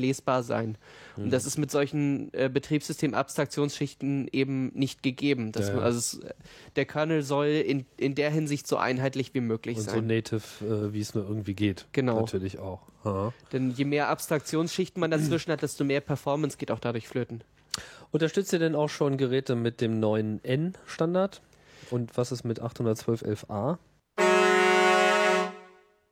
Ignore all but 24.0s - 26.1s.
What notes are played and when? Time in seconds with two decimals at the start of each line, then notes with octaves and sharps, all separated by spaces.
24.19 F#3 G#3